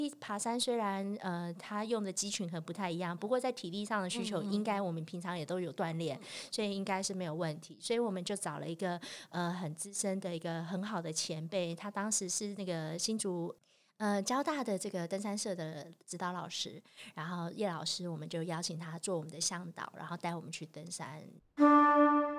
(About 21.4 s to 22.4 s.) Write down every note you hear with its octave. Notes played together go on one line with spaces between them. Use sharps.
D4